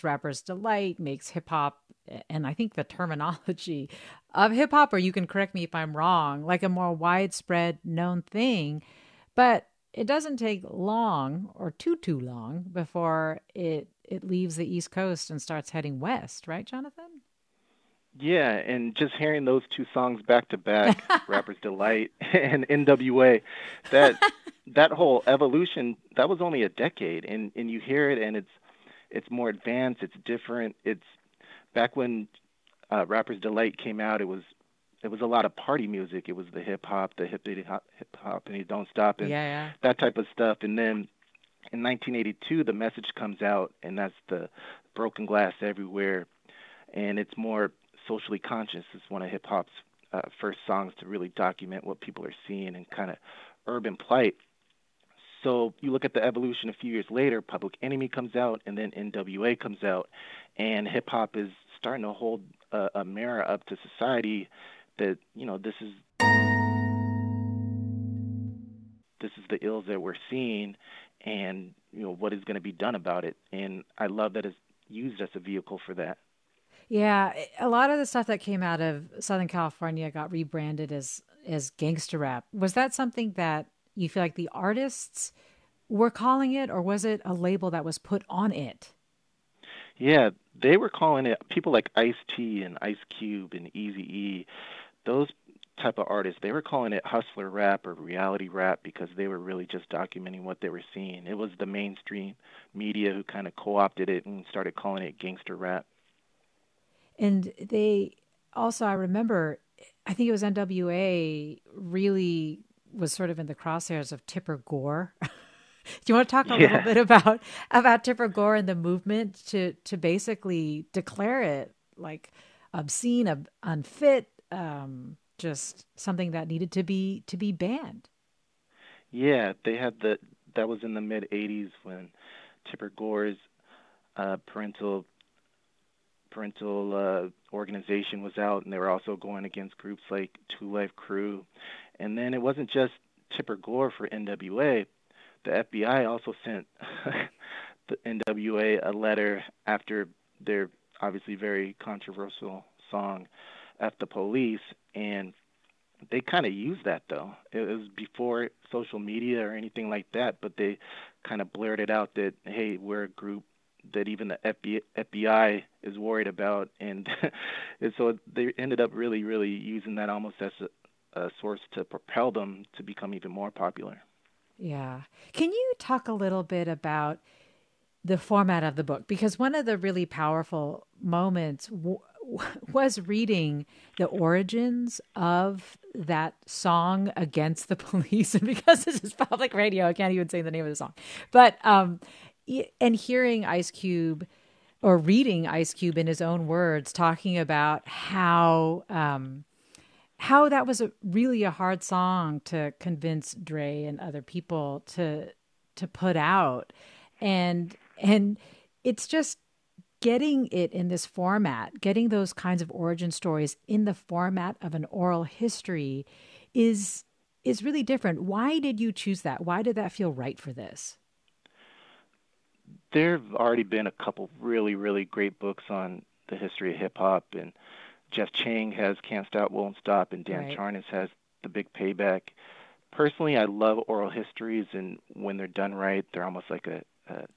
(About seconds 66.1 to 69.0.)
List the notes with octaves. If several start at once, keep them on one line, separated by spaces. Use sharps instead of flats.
G#2 A3 B3 A#5